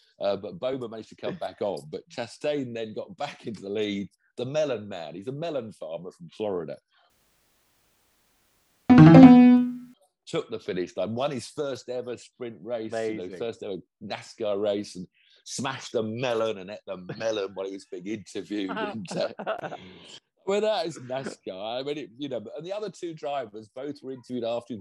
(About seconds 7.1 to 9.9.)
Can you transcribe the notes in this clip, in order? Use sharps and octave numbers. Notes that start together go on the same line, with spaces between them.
B3
D#3
E3
C4
B3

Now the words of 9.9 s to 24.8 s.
took the finish line, won his first ever sprint race, you know, first ever NASCAR race, and smashed the melon and ate the melon while he was being interviewed. And, uh, well, that is NASCAR. I mean, it, you know, and the other two drivers both were interviewed after.